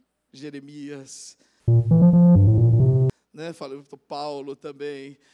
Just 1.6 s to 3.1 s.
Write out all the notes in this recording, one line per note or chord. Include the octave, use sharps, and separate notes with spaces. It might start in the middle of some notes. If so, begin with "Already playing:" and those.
A#2
E3
F3
F3
G2
A2
A#2
A#2
C3